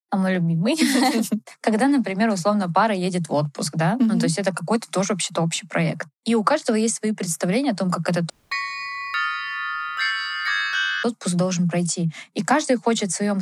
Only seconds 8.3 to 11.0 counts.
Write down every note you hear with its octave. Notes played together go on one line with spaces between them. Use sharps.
C#6 A#6 B6 C#7
D#6 F6 A6 C#7
E6 G6 A6 C7 C#7
D6 G#6 A#6 C#7
F#6 G6 F#7